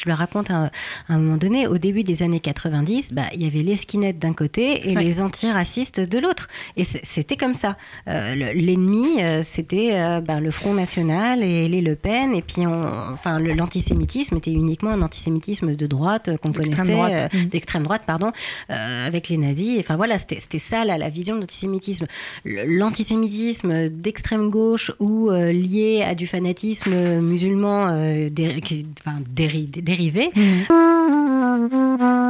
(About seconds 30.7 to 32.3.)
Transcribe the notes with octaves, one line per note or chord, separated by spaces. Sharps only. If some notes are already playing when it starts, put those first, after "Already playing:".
Already playing: E4
C#4
D4
C4
B3
A#3
C4
B3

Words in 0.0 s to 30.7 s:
Je le raconte à, un moment donné, au début des années 90, bah, il y avait les skinheads d'un côté et les antiracistes de l'autre. Et c'était comme ça. L'ennemi, c'était bah, le Front National et Le Pen. Et puis, on, enfin, l'antisémitisme était uniquement un antisémitisme de droite qu'on connaissait, euh, mmh. d'extrême droite, pardon, euh, avec les nazis. Enfin voilà, c'était ça la, vision de l'antisémitisme. L'antisémitisme d'extrême gauche ou euh, lié à du fanatisme musulman enfin, dérivé, mmh.